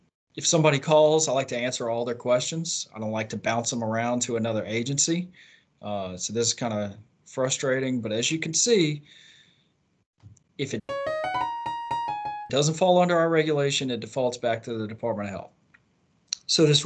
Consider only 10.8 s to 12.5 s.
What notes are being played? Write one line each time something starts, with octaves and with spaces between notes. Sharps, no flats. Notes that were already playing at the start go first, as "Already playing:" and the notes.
C#5
D#5
F#5
B5
A#5
A#5
A#5
G#5
G#5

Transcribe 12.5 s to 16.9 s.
doesn't fall under our regulation, it defaults back to the Department of Health. So this